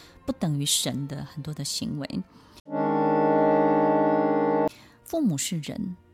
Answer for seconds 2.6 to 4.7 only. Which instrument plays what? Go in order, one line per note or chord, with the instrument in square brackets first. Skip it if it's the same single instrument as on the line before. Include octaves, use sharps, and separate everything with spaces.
[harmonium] D#3 G#3 C#4 D4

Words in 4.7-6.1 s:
父母是人，